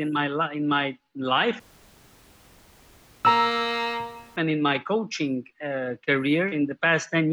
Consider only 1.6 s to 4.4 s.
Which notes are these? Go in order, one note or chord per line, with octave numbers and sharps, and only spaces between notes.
A#3 A#5 E6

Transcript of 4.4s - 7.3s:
and in my coaching uh, career in the past 10